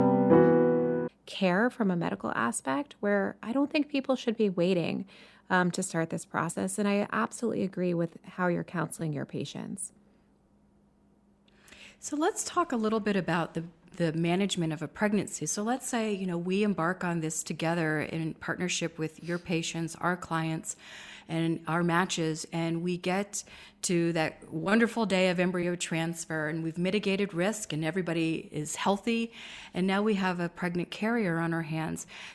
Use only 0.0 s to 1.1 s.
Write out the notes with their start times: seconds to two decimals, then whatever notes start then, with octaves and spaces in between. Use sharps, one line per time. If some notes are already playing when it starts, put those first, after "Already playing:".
Already playing: C3 G3 B3
0.30 E3 B3 F#4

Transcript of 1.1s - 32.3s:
care from a medical aspect where I don't think people should be waiting um, to start this process. And I absolutely agree with how you're counseling your patients. So let's talk a little bit about the the management of a pregnancy. So let's say, you know, we embark on this together in partnership with your patients, our clients, and our matches, and we get to that wonderful day of embryo transfer, and we've mitigated risk, and everybody is healthy, and now we have a pregnant carrier on our hands.